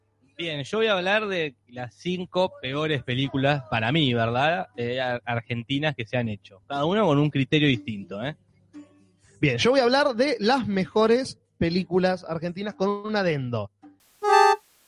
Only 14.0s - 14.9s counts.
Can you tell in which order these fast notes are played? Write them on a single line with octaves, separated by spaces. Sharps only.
G#4 G4 A5